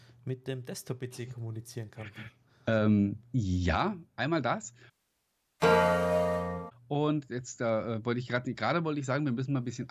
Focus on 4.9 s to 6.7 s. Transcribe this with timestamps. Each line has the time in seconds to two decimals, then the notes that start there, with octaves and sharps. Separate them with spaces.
5.62 F2 A#3 D#5